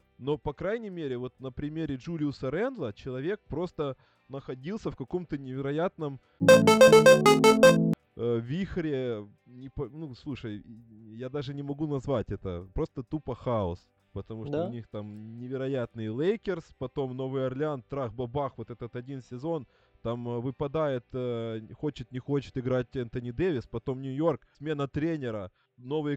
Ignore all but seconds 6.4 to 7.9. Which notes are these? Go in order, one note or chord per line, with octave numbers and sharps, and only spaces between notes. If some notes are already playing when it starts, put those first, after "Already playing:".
Already playing: A2 E3 F#3 C#4
A3 C5
A3 A4
C5
D#3
A4
F#4 C5
C4 G#4
A3 A4
E3 C5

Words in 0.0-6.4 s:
но, по крайней мере, вот на примере Джулиуса Рэндла человек просто находился в каком-то невероятном